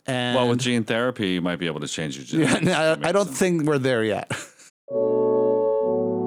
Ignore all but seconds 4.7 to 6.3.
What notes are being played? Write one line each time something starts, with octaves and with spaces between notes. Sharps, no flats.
B2 A3 D4 A4 C#5
A2 F#3 B3